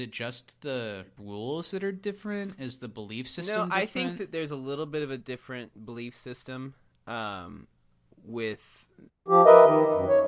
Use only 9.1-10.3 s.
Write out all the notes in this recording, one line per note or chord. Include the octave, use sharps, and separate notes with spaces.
F3 G4
A#4 B4 D#5 E5
D#3
F#2
C#5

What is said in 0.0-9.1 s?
it just the rules that are different? Is the belief system no, I think that there's a little bit of a different belief system um, with